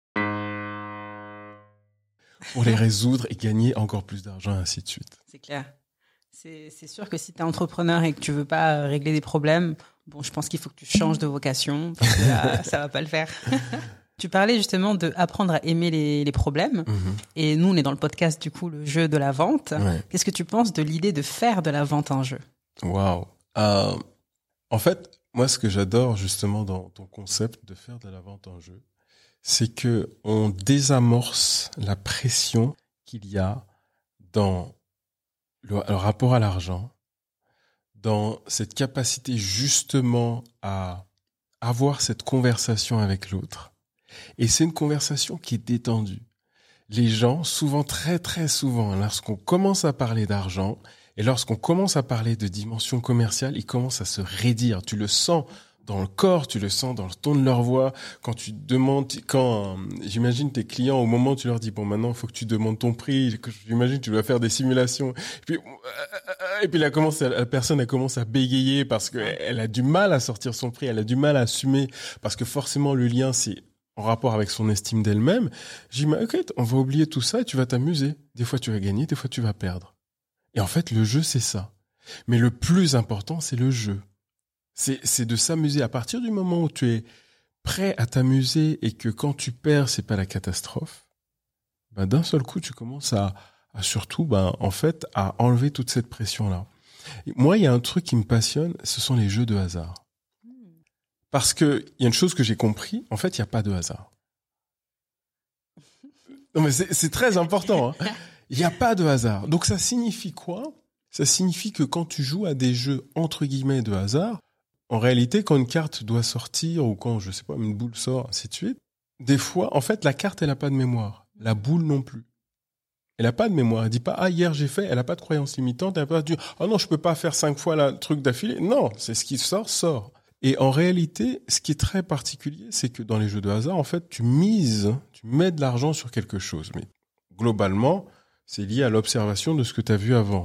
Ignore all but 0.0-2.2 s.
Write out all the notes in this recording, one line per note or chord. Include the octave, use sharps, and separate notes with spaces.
G#2 B6